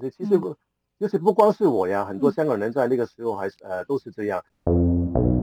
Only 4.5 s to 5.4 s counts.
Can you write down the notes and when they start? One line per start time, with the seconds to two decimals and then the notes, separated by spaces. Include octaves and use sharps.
4.67 F2
5.15 B1